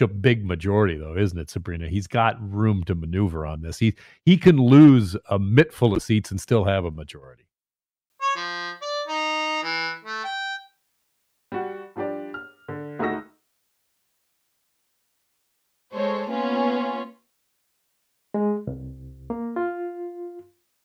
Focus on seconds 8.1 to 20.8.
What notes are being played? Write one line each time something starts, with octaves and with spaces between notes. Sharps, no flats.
C#5
F3
D5
D#4
E3
A3
G5
G3 F#4
F3 G3 D4 G4 D5
F6
D3
C#2 A3 D#4 F#4 E6 A#6
G#3 A4 C5 C#5
A#3 B3 C#4 F4 B4
G#3
C2
A#3
F4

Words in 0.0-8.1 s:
a big majority, though, isn't it, Sabrina? He's got room to maneuver on this. He he can lose a mitt full of seats and still have a majority.